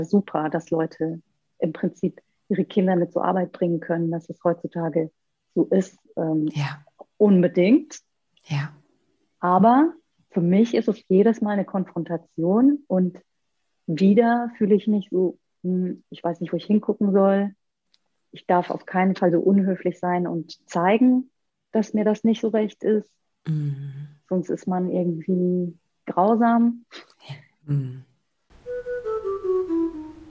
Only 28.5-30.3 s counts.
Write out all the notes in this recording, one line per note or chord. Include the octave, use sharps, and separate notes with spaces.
B4
B4
A4
G4
F#4
E4
D#4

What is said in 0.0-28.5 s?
super, dass Leute im Prinzip ihre Kinder mit zur Arbeit bringen können, dass es heutzutage so ist. Ähm, ja. Unbedingt. Ja. Aber für mich ist es jedes Mal eine Konfrontation und wieder fühle ich mich so, hm, ich weiß nicht, wo ich hingucken soll. Ich darf auf keinen Fall so unhöflich sein und zeigen, dass mir das nicht so recht ist. Mhm. Sonst ist man irgendwie grausam. Mhm.